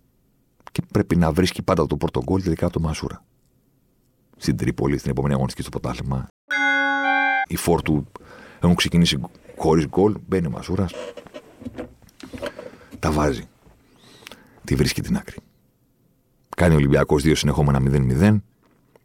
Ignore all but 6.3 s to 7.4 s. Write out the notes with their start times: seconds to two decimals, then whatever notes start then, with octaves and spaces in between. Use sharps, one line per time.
6.51 C#4 F#6 G#6 C7
7.04 G5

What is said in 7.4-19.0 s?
Οι φόρτου έχουν ξεκινήσει χωρίς γκολ. Μπαίνει ο Μασούρας. Τα βάζει. Τη βρίσκει την άκρη. Κάνει ο Ολυμπιακός δύο συνεχόμενα 0-0.